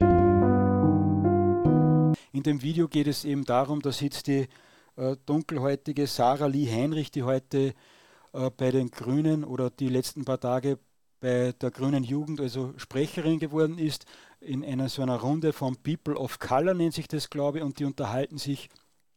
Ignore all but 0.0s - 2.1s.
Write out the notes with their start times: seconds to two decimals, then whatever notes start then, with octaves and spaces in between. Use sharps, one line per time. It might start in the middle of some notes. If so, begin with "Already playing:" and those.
0.01 G2 F4
0.10 F2
0.18 G2
0.42 B3
0.83 D#3
1.24 F4
1.65 D#3 B3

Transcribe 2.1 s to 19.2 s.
In dem Video geht es eben darum, da sitzt die äh, dunkelhäutige Sarah Lee Heinrich, die heute äh, bei den Grünen oder die letzten paar Tage bei der Grünen Jugend also Sprecherin geworden ist, in einer so einer Runde von People of Color nennt sich das, glaube ich, und die unterhalten sich über